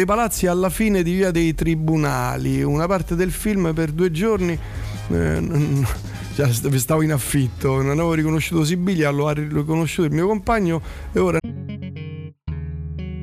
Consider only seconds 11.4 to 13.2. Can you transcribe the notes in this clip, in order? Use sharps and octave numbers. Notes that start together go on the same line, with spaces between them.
F#2 C#3 A#3
F#3
G#3
F#3
D#3
D#2 C#3
F#3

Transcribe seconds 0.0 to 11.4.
palazzi alla fine di via dei tribunali. Una parte del film per due giorni. eh, cioè, st- stavo in affitto, non avevo riconosciuto Sibilia, lo ha riconosciuto il mio compagno e ora